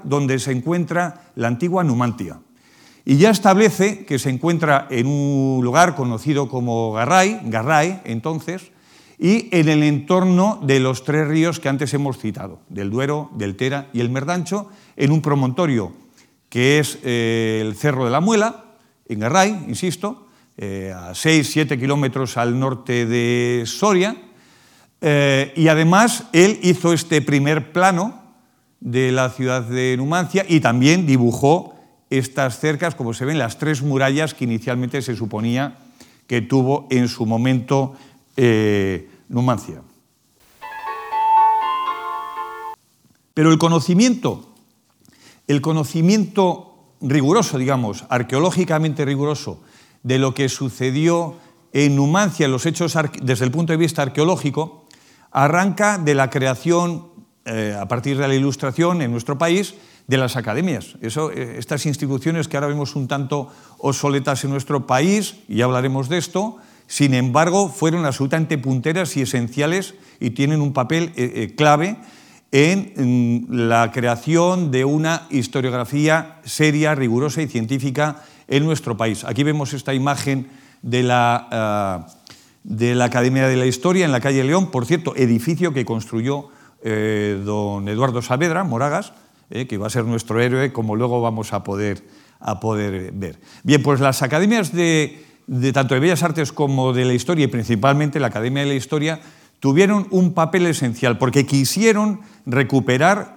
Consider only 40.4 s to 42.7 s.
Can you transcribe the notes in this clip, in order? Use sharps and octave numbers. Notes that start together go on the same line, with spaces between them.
D4 A5 B5
G#5
A5
F#4 A4 G#5 A#5
D4 A5 B5
F#4 A4
D4 A#5 C6
F4 A4 C#6 D#6
D4
F4 A4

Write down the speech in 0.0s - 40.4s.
donde se encuentra la antigua Numantia. Y ya establece que se encuentra en un lugar conocido como Garray, Garray entonces, y en el entorno de los tres ríos que antes hemos citado, del Duero, del Tera y el Merdancho, en un promontorio que es eh, el Cerro de la Muela, en Garray, insisto, eh, a 6-7 kilómetros al norte de Soria, eh, y además él hizo este primer plano de la ciudad de Numancia y también dibujó estas cercas, como se ven, las tres murallas que inicialmente se suponía que tuvo en su momento eh, Numancia.